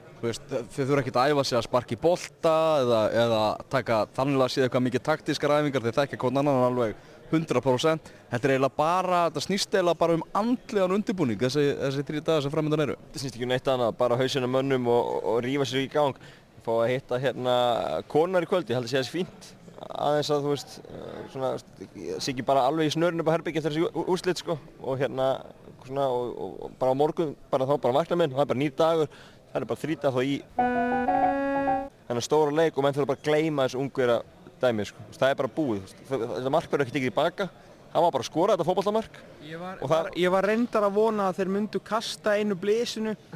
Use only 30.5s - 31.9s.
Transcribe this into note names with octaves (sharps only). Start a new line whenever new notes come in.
B3 F#5
F5
G5
C#4 F#5
G5
F#5
G#5
G5